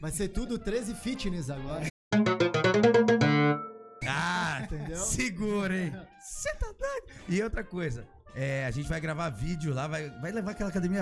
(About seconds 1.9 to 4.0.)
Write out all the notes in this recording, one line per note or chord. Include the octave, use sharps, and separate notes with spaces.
G#3
F#3
F3
D#3
F#3
G#3
A#3
A#3
A#3
D3